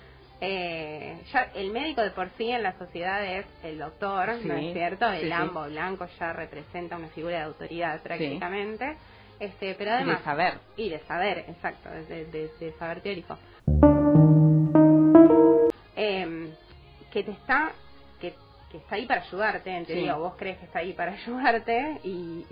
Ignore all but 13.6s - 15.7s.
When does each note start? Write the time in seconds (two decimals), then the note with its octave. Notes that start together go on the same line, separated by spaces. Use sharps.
13.68 D2
13.83 D4
14.15 D#3
14.75 D#4
15.15 E4
15.30 A#4